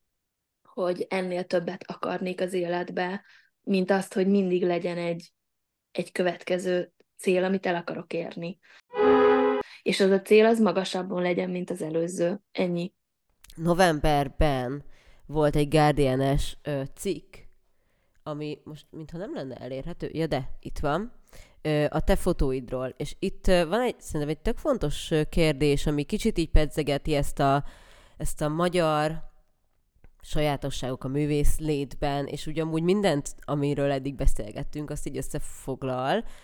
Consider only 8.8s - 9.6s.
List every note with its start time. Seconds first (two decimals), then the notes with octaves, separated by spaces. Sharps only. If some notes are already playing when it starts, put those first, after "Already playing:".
8.96 C4 G#4 B4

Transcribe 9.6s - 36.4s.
És az a cél az magasabban legyen, mint az előző. Ennyi. Novemberben volt egy Guardian-es ö, cikk, ami most mintha nem lenne elérhető. Ja, de itt van. Ö, a te fotóidról. És itt ö, van egy, szerintem egy tök fontos kérdés, ami kicsit így pedzegeti ezt a, ezt a magyar sajátosságok a művész létben, és ugyanúgy mindent, amiről eddig beszélgettünk, azt így összefoglal.